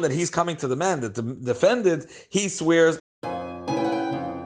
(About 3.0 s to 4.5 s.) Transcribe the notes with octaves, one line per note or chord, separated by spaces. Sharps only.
F2 G#5
C#3 E3 G#5
G5
F#5
G5
F2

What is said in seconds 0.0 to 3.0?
that he's coming to demand, that the defended, he swears